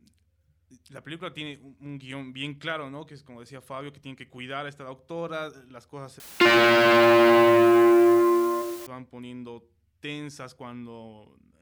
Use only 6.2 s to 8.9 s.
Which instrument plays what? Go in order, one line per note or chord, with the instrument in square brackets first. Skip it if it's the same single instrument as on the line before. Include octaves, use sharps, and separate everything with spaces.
[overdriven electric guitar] F4 D5